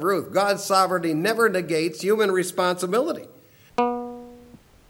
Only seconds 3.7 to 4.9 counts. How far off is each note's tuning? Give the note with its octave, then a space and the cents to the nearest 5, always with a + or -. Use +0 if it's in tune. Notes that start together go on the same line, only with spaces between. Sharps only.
B3 -35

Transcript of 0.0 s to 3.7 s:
Ruth. God's sovereignty never negates human responsibility.